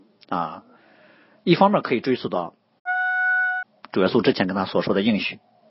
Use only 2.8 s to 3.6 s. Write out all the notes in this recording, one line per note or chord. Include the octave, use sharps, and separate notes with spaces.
F#5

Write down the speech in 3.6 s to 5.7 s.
主耶稣之前跟他所说的应许